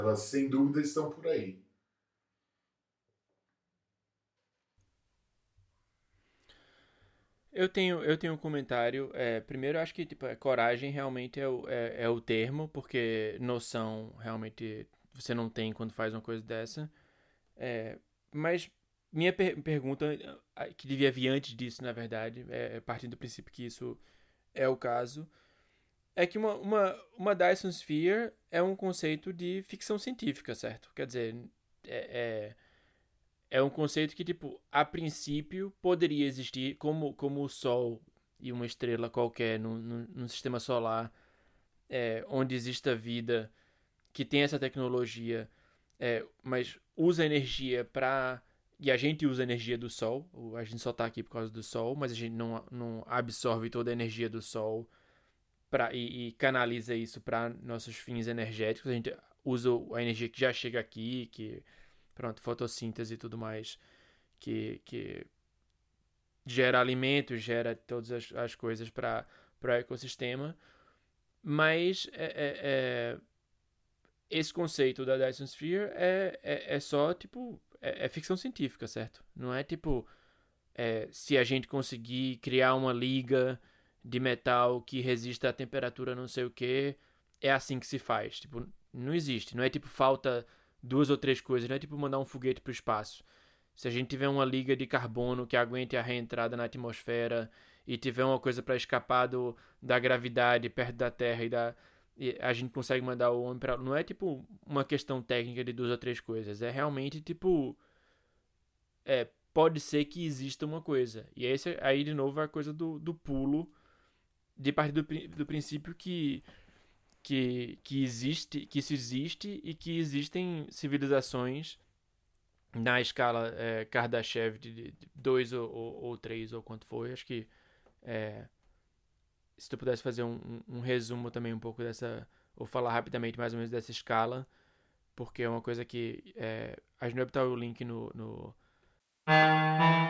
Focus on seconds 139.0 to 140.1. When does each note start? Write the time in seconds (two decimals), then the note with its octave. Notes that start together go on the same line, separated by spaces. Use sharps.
139.28 D#3
139.79 E3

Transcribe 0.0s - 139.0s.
Elas, sem dúvida, estão por aí. Eu tenho, eu tenho um comentário. É, primeiro, acho que tipo, coragem realmente é o, é, é o termo, porque noção realmente você não tem quando faz uma coisa dessa. É, mas minha per pergunta, que devia vir antes disso, na verdade, é, é, partindo do princípio que isso é o caso, é que uma, uma, uma Dyson Sphere é um conceito de ficção científica, certo? Quer dizer, é, é, é um conceito que, tipo, a princípio poderia existir como, como o Sol e uma estrela qualquer no, no, no sistema solar, é, onde exista vida que tem essa tecnologia, é, mas usa energia para e a gente usa energia do Sol, a gente só está aqui por causa do Sol, mas a gente não, não absorve toda a energia do Sol pra, e, e canaliza isso para nossos fins energéticos. A gente usa a energia que já chega aqui, que, pronto, fotossíntese e tudo mais, que, que gera alimento, gera todas as, as coisas para o ecossistema. Mas é, é, é, esse conceito da Dyson Sphere é, é, é só, tipo, é, é ficção científica, certo? Não é tipo é, se a gente conseguir criar uma liga de metal que resista à temperatura não sei o que, é assim que se faz. Tipo, não existe. Não é tipo falta duas ou três coisas. Não é tipo mandar um foguete para o espaço. se a gente tiver uma liga de carbono que aguente a reentrada na atmosfera e tiver uma coisa para escapar do, da gravidade perto da Terra e da a gente consegue mandar o homem para não é tipo uma questão técnica de duas ou três coisas, é realmente tipo é pode ser que exista uma coisa. E esse aí de novo é a coisa do, do pulo de partir do, do princípio que que, que existe, que isso existe e que existem civilizações na escala é, Kardashev de 2 ou, ou, ou 3 ou quanto foi, acho que é, se tu pudesse fazer um, um, um, resumo também um pouco dessa, ou falar rapidamente mais ou menos dessa escala, porque é uma coisa que é, a gente vai botar o link no, no,